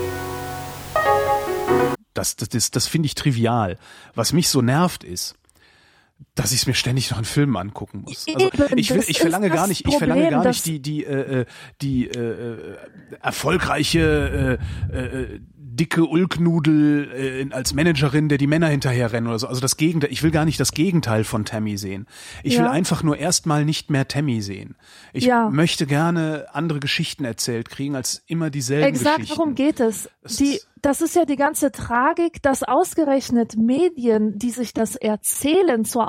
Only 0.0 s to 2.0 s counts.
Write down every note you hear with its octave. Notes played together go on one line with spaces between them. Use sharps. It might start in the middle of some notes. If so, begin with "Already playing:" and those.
Already playing: F#1 F#2 F#4 B4
D#5
G#4 C#5
G#4 C#5
F#4
C#2 C#3 B3 F#4
B4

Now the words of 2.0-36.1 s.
Das, das, das, das finde ich trivial. Was mich so nervt ist, dass ich es mir ständig noch in Filmen angucken muss. Also ich will, ich verlange gar nicht, ich verlange gar nicht die die äh, äh, die äh, äh, erfolgreiche äh, äh, dicke Ulknudel äh, als Managerin, der die Männer hinterherrennen oder so. Also das Gegenteil. Ich will gar nicht das Gegenteil von Tammy sehen. Ich ja. will einfach nur erstmal nicht mehr Tammy sehen. Ich ja. möchte gerne andere Geschichten erzählt kriegen als immer dieselben Exakt, Geschichten. worum geht es? Die, das ist ja die ganze Tragik, dass ausgerechnet Medien, die sich das Erzählen zur